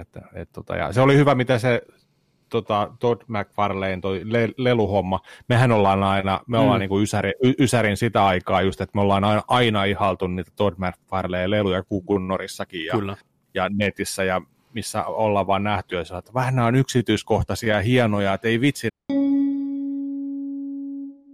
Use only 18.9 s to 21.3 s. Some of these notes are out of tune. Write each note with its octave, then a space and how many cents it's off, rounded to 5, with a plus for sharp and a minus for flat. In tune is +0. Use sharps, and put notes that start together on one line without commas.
C#4 +5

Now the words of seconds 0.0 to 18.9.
Että, et, tota, ja se oli hyvä, mitä se tota, Todd McFarlane, toi le- leluhomma, mehän ollaan aina, me ollaan Mm. niinku ysäri, y- ysärin sitä aikaa just, että me ollaan aina, aina ihaltu niitä Todd McFarlane leluja kukunnorissakin ja, Kyllä. ja netissä ja missä ollaan vaan nähty, ja että vähän nämä on yksityiskohtaisia ja hienoja, että ei vitsi,